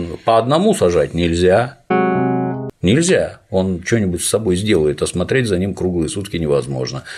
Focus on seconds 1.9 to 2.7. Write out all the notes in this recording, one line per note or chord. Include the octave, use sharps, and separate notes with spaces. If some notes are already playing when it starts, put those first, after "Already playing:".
Already playing: C3 F#3 G#3
C3